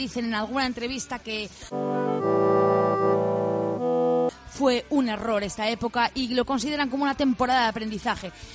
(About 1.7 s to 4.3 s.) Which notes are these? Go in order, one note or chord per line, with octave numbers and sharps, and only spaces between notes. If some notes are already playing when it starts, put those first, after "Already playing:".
Already playing: D3 G3 B3
B4
A4
A2 E3 G3 G4
A2 E3 G3
E3 B3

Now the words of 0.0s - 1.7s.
dicen en alguna entrevista que